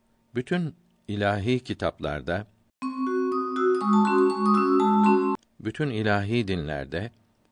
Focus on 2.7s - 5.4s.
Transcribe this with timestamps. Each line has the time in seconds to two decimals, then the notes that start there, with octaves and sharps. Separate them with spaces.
2.82 C4 C#6
3.07 F#4
3.32 C4 D#6
3.56 F#4 E6
3.75 D#6
3.81 G#3 C#6
3.93 A5
4.05 C#4 F#4 C6
4.18 C#6
4.30 G#3 C#6
4.46 D#6
4.54 C#4 F#4 E6
4.79 G#3 A5
5.04 C#4 F#4 C6